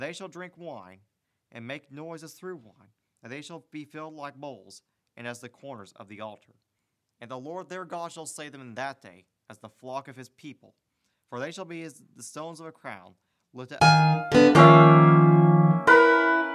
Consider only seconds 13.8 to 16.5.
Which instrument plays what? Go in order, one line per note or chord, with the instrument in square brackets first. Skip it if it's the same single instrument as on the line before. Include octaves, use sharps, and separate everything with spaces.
[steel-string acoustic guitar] D#3 G#5 [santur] F5
[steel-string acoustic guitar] D3 B3
[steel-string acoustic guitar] D#3 F3 F4 [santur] A#3 C#4 E5
[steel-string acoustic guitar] E4 [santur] A#4 B4 B5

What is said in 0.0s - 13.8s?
they shall drink wine, and make noises through wine, and they shall be filled like bowls, and as the corners of the altar. And the Lord their God shall save them in that day, as the flock of his people. For they shall be as the stones of a crown, lifted